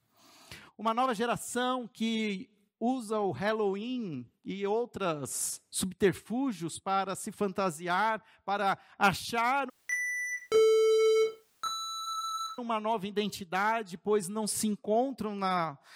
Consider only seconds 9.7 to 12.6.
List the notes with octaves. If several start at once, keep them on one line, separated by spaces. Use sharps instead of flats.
B6
A4
E6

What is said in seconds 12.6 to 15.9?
uma nova identidade, pois não se encontram na,